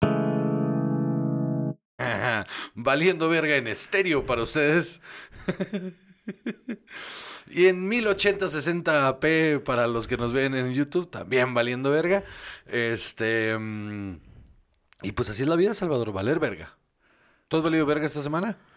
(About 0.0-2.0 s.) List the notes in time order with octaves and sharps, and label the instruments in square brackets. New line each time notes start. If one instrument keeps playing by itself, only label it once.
[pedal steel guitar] C#3 E3 G#3 A3